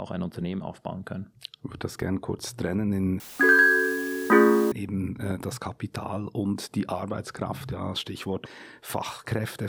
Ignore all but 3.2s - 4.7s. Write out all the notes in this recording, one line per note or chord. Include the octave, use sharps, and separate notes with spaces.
C#4 F#4 A4 G#6
G6
G#6
A3 C#4 F4 G#4